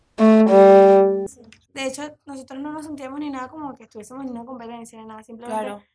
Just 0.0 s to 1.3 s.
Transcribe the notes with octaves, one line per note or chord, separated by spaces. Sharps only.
A3
G3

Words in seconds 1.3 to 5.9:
De hecho, nosotros no nos sentíamos ni nada como que estuviésemos en una competencia ni nada, simplemente Claro.